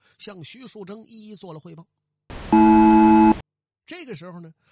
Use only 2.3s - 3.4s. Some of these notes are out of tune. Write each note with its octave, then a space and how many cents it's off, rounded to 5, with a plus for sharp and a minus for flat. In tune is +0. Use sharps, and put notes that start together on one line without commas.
A3 +0 E4 -20 A5 -40